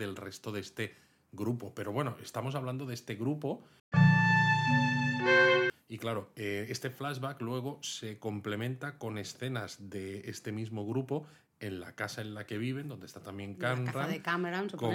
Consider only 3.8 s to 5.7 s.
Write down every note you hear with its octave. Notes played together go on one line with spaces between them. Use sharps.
A#2 D3 F3 A5
C#3 B3
F#4 C5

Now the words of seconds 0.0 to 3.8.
del resto de este grupo. Pero bueno, estamos hablando de este grupo